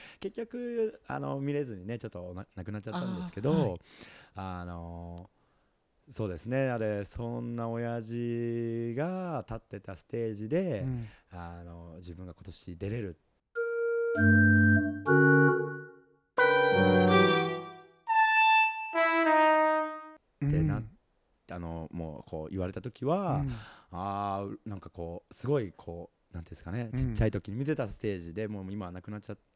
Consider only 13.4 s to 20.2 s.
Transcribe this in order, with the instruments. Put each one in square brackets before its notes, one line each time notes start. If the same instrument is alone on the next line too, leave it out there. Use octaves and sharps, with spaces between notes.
[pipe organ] A#4
G2 A3 G6
D3 C#4 F#4 A#4 F#6
[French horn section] C#3 D4 A#4 [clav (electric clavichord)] B4 [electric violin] G5
[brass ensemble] G2 F#3
[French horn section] E3 F#4 [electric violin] G4 D6
[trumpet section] A5
E4
D#4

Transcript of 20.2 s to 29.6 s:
うんってなあのもうこう言われた時は、うん。あーなんかこうすごいこうなんていうんですかね、うんちっちゃい時に見てたステージでもう今はなくなっちゃっ